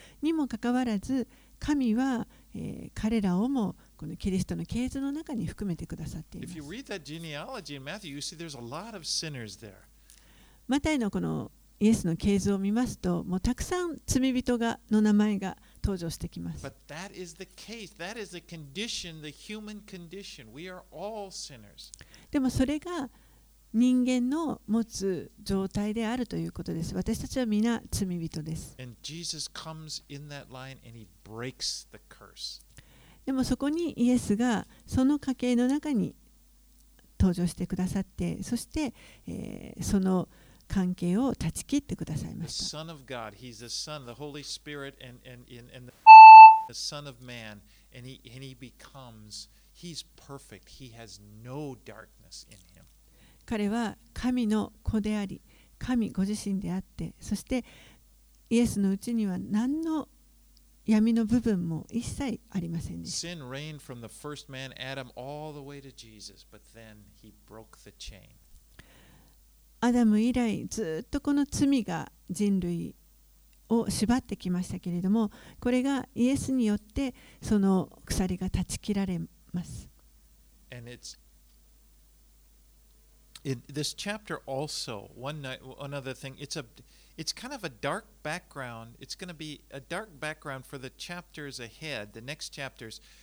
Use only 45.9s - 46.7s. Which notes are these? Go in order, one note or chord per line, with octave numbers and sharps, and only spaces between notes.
A5